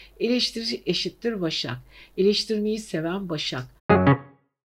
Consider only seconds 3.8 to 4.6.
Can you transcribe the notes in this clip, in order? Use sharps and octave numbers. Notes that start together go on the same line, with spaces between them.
F#2 F#3 G#3 G#4
C#3 C#4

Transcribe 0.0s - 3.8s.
eleştiri eşittir Başak. Eleştirmeyi seven Başak